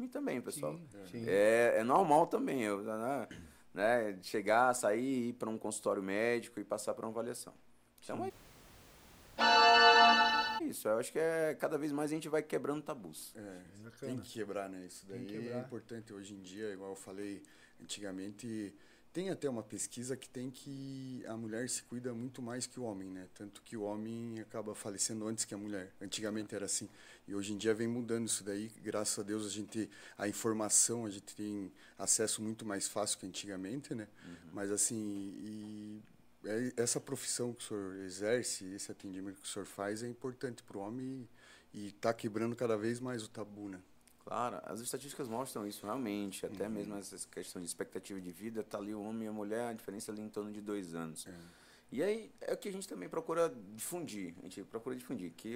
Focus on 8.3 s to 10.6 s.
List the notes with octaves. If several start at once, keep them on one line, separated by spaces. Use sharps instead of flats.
A#3 A5 E6 F#6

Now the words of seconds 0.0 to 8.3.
mim também, pessoal. Sim, sim. É, é normal também, eu, né, né, chegar, sair, ir para um consultório médico e passar por uma avaliação. Então Sim.